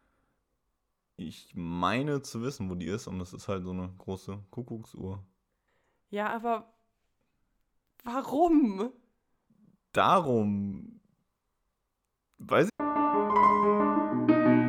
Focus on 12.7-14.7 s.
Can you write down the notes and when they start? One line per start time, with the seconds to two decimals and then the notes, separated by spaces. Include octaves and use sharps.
12.80 D4
12.96 D4
13.13 G#3
13.30 G#3 C6
13.36 B5
13.43 G#3 C6
13.63 G#3
13.80 D4
13.96 D#4
14.12 B2
14.28 D#4
14.46 B2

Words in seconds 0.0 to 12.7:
Ich meine zu wissen, wo die ist und das ist halt so eine große Kuckucksuhr. Ja, aber warum? Darum weiß